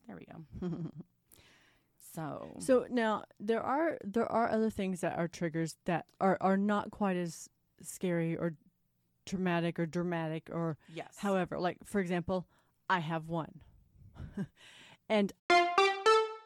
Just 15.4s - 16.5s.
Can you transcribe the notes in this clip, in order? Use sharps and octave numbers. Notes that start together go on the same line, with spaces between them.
F4
G4
A4